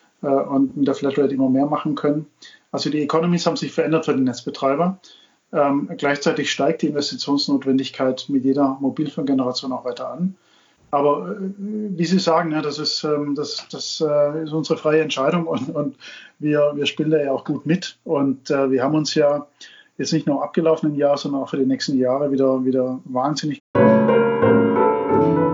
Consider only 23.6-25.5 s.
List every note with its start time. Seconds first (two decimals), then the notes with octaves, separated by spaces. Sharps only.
23.75 C#2 C#3 F#3 A3 B4 C#5
24.08 A#4 C5
24.42 C#2 C#3 F#3 A3 A#4 C5
24.75 A4 B4
25.09 G1 F2 C#3 E3 A4
25.36 B4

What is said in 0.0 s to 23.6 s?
und mit der Flatrate immer mehr machen können. Also die Economies haben sich verändert für den Netzbetreiber. Ähm, gleichzeitig steigt die Investitionsnotwendigkeit mit jeder Mobilfunkgeneration auch weiter an. Aber äh, wie Sie sagen, ja, das, ist, ähm, das, das äh, ist unsere freie Entscheidung und, und wir, wir spielen da ja auch gut mit. Und äh, wir haben uns ja jetzt nicht nur im abgelaufenen Jahr, sondern auch für die nächsten Jahre wieder, wieder wahnsinnig